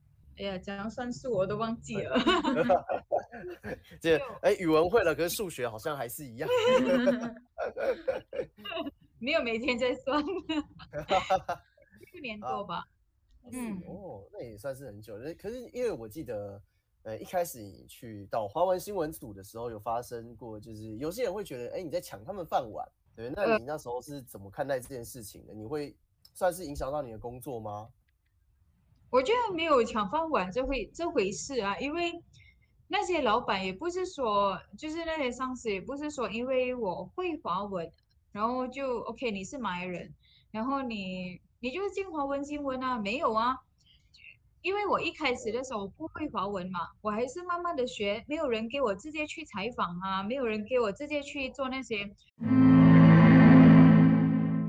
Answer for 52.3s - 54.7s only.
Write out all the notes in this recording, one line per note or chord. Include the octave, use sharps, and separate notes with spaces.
E2 A2 E3 C4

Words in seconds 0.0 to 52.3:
哎呀，怎样算数我都忘记了。这哎，语文会了，可是数学好像还是一样。没有每天在算。一年多吧。嗯。哦，那也算是很久了。可是因为我记得，呃，一开始你去到华文新闻组的时候，有发生过，就是有些人会觉得，哎，你在抢他们饭碗。对，那你那时候是怎么看待这件事情的？你会算是影响到你的工作吗？我觉得没有抢饭碗这回这回事啊，因为那些老板也不是说，就是那些上司也不是说，因为我会华文，然后就 OK，你是马来人，然后你你就是进华文新闻啊，没有啊，因为我一开始的时候不会华文嘛，我还是慢慢的学，没有人给我直接去采访啊，没有人给我直接去做那些。